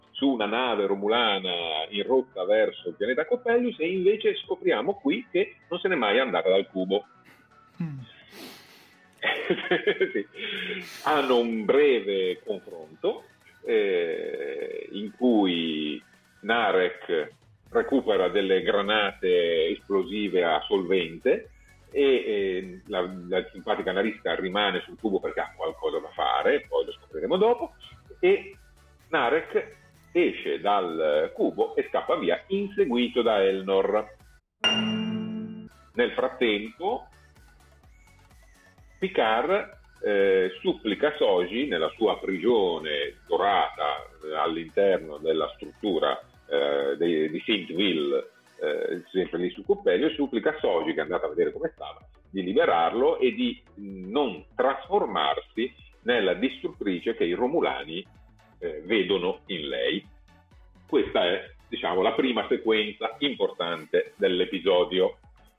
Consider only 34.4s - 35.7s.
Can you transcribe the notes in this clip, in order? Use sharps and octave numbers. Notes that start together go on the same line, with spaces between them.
A#1 A3 F7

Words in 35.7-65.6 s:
Nel frattempo, Picard eh, supplica Soji nella sua prigione dorata all'interno della struttura eh, di, di Saintville eh, sempre lì su Coppelio, supplica Soji, che è andato a vedere come stava, di liberarlo e di non trasformarsi nella distruttrice che i Romulani eh, vedono in lei. Questa è, diciamo, la prima sequenza importante dell'episodio.